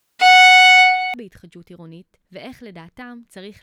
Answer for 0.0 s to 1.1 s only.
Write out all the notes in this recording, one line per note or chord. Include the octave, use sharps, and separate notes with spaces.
F#5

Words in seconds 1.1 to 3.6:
בהתחדשות עירונית, ואיך לדעתם צריך